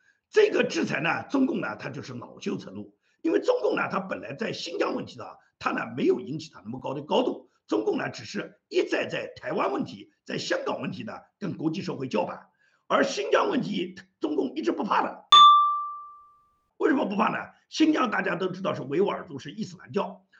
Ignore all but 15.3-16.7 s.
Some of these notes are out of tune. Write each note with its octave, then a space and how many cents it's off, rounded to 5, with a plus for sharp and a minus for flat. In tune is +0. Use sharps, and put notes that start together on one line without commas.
D6 +0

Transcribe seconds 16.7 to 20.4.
为什么不怕呢？新疆大家都知道是维吾尔族，是伊斯兰教，